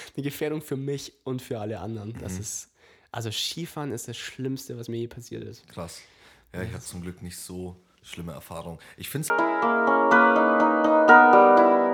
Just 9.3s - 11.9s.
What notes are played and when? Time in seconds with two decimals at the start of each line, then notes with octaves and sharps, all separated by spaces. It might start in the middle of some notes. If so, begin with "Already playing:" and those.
Already playing: G#3 C#4 G#4 A#4
9.38 E4
9.62 A#3
9.87 C#4
10.11 A#3 B4
10.36 D#4
10.60 D#4
10.84 D#4
11.08 B3 A#4
11.33 G3
11.57 E4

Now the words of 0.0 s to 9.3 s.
Gefährdung für mich und für alle anderen. Das ist, also Skifahren ist das Schlimmste, was mir je passiert ist. Krass. Ja, ich hatte zum Glück nicht so schlimme Erfahrungen. Ich finde es